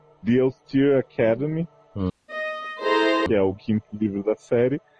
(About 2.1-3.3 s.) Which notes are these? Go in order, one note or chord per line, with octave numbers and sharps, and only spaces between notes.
D#5
E4 G#4 A4 C5 A#5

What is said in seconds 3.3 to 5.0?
que é o quinto livro da série.